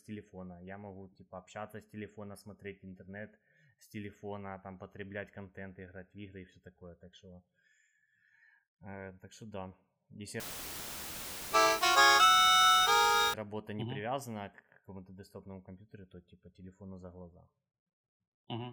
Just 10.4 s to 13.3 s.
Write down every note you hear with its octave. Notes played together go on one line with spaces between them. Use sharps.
E4 G4 A4
F4 F#4
F4 G#4 C#5
F#5 E6
G#4 A#4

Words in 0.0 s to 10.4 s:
с телефона. Я могу типа общаться с телефона, смотреть интернет, с телефона, там потреблять контент, играть в игры и все такое. Так что, э, так что да, если